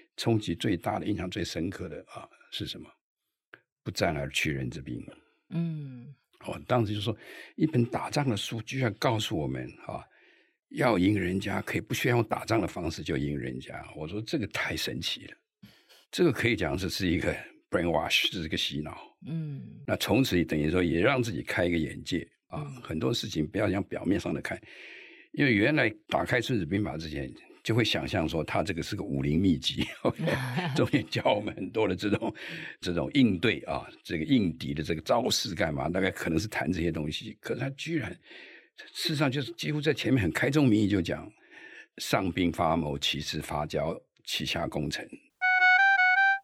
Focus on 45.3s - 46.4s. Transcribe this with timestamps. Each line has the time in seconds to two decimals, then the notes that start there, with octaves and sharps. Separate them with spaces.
45.42 F#5
45.60 F#5
45.78 G5
45.98 F#5
46.16 G5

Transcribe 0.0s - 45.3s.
冲击最大的、印象最深刻的啊是什么？不战而屈人之兵。嗯，我当时就说，一本打仗的书居然告诉我们啊，要赢人家可以不需要用打仗的方式就赢人家。我说这个太神奇了，这个可以讲是是一个 brainwash，是一个洗脑。嗯，那从此等于说也让自己开一个眼界啊，很多事情不要像表面上的看，因为原来打开《孙子兵法》之前。就会想象说，他这个是个武林秘籍， OK，中间教我们很多的这种这种应对啊，这个应敌的这个招式干嘛？大概可能是谈这些东西。可是他居然，事实上就是几乎在前面很开宗明义就讲：上兵伐谋，其次伐交，其下攻城